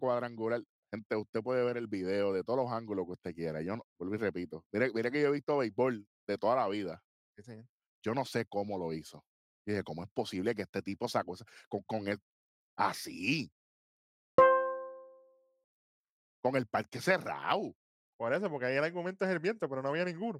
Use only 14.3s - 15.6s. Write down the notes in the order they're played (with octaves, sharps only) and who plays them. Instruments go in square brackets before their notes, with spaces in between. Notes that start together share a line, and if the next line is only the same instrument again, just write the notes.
[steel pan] C5